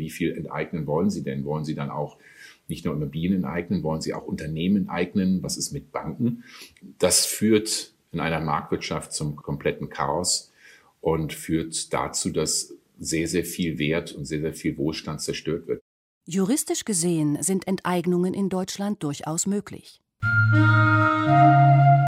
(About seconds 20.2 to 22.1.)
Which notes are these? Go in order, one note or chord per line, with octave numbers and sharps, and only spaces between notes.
A2 F6
D#4
E6
C#3 F5